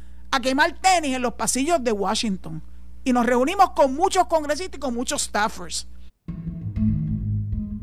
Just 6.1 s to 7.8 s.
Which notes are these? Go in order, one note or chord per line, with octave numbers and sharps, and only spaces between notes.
E3
E3
G#2
A3
D#3
G#1
G#3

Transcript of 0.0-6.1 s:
a quemar tenis en los pasillos de Washington. Y nos reunimos con muchos congresistas y con muchos staffers.